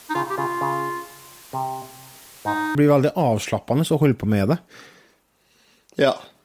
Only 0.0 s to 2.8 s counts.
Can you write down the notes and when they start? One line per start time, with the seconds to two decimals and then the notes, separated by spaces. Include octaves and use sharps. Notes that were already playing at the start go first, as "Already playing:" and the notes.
0.10 D#4
0.15 C#3 F4
0.30 G4
0.37 C#3 F4
0.61 C#3
1.53 C3
2.45 G#2 D#4